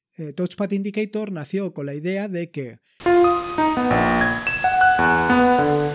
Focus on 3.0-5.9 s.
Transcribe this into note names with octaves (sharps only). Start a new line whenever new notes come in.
F4
D#6
D#4
B3
A#1
G#6
E7
F#5
F#6
E2
B3
D3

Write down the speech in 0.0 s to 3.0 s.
eh, Touchpad Indicator nació con la idea de que